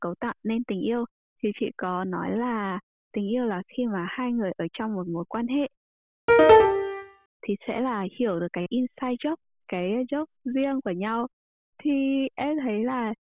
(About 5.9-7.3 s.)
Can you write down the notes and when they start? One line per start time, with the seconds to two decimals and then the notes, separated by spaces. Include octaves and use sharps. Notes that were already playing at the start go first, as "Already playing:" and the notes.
6.28 A#4
6.39 D#4
6.49 A4
6.60 G4